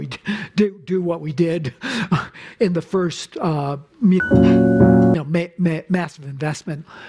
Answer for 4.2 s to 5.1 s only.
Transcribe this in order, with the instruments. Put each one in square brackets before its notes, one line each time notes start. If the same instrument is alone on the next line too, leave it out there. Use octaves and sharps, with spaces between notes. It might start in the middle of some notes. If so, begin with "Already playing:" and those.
Already playing: [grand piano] F#6
A#2 F#3 C#4
A#2 F#3 C#4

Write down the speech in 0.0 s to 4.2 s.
we do, do what we did in the first uh, you